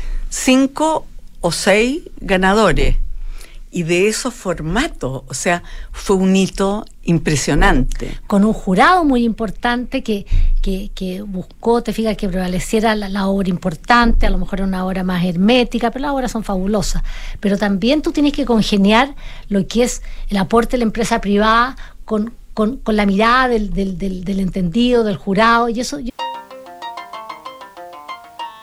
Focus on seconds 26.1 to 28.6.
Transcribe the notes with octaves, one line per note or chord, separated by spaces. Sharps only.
C4 A#5
G3
C4
F3
A#3 A#5
G3 C6
A3 C6
D#3 C6
C4 C6
G3
F3
D3
A#3 C6
D#3
A3 A#5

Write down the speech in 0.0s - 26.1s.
cinco o seis ganadores. Y de esos formatos, o sea, fue un hito impresionante. Con un jurado muy importante que, que, buscó, te fijas, que prevaleciera la, obra importante, a lo mejor una obra más hermética, pero las obras son fabulosas. Pero también tú tienes que congeniar lo que es el aporte de la empresa privada con, con, con, la mirada del, del, del, del, entendido, del jurado, y eso, y